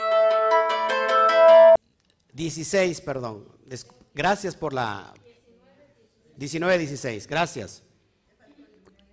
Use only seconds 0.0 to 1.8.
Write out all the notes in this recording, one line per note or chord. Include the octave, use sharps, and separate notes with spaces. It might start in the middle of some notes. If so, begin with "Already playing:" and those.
Already playing: A3 E5
A4
A3
E4
A3 D5
A4 C5
A3 C5
E4 C5
A#3 D5